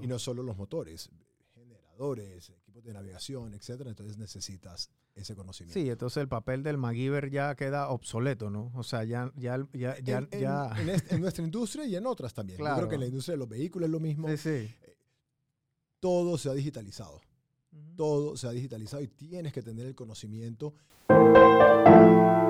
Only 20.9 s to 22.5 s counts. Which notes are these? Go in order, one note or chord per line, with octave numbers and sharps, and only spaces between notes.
A2 E3 A#3 C5
C5
D5
A2 F3 A3 E5